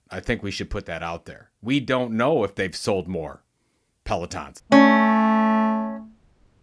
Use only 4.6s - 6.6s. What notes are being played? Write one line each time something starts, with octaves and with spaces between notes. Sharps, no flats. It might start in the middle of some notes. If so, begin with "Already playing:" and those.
A3 C#4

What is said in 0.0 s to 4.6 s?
I think we should put that out there. We don't know if they've sold more Pelotons.